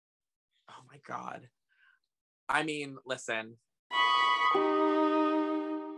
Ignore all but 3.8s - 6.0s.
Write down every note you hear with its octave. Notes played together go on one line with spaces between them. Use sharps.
B5 C#6 D#6
D#4 G4